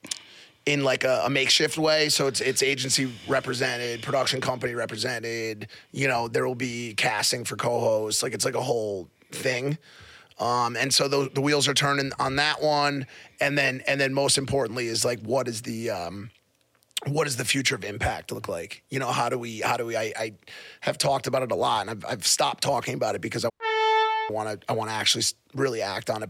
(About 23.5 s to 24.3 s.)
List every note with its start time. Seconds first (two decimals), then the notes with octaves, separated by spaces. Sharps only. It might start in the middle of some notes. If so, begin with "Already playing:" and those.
23.63 A4